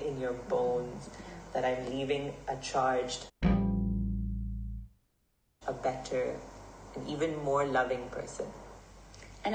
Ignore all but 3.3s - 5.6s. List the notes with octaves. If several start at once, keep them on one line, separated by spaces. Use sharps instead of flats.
A1 F3 G3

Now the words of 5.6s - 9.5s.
a better, an even more loving person. And